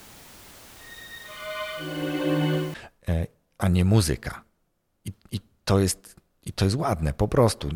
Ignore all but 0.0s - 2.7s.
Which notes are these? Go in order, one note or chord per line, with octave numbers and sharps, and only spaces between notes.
A#6
D#5 C6 D6 F#6
D#3 D4 F#4 C5 F#6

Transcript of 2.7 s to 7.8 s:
e, a nie muzyka. I, i to jest i to jest ładne, po prostu.